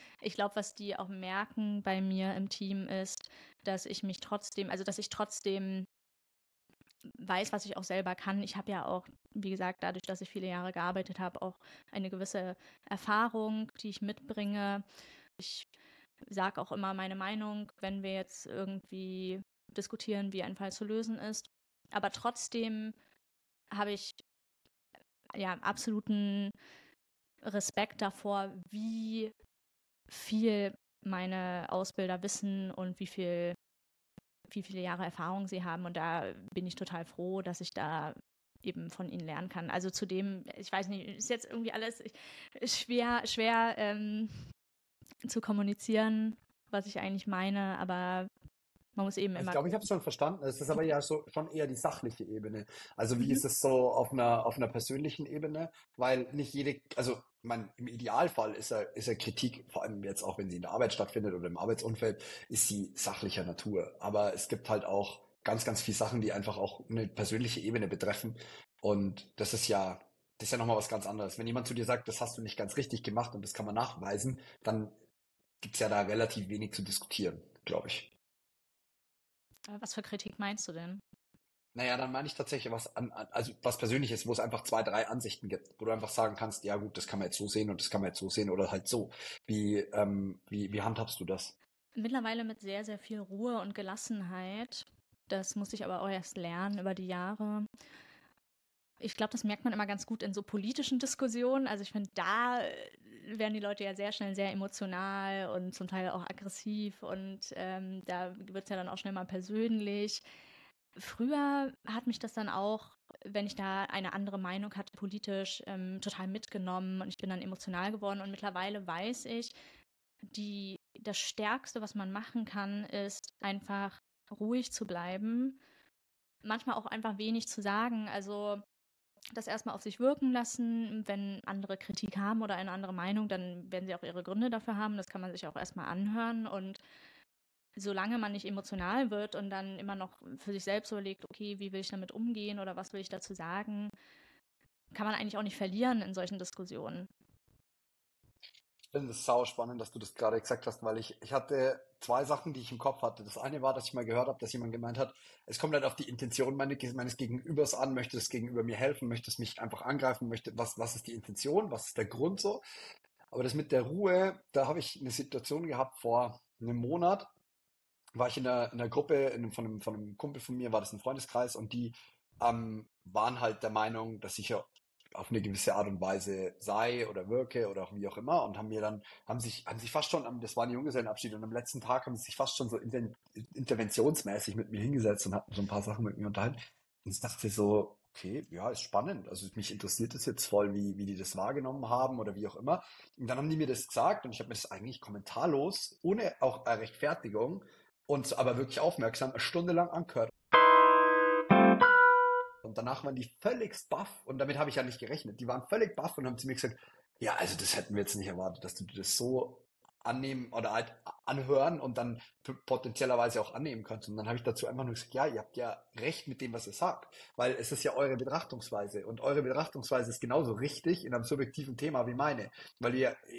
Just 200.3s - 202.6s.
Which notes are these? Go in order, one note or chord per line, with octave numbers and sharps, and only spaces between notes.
D#4 E4 B4 C6
G3 A3 C4 F4
B4 B5 F6 F#6